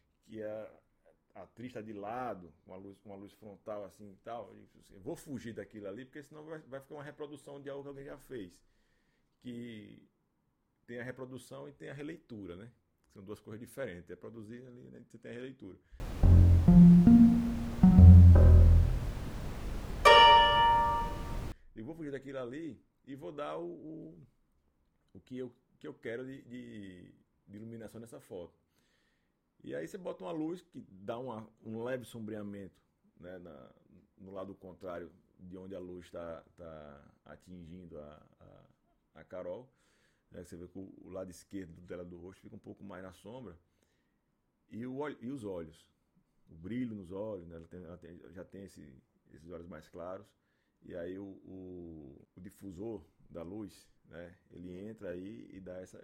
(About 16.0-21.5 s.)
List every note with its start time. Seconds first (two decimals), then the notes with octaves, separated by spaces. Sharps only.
16.23 F1
16.68 F3
17.07 A#3
17.83 F#3
17.98 F2
18.35 E1
20.05 A#4 D5